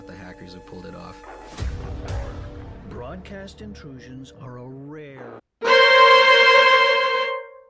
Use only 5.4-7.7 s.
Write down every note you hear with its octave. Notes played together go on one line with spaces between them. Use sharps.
A#4 C5 C#5 C6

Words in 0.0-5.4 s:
the hackers who pulled it off. Broadcast intrusions are a rare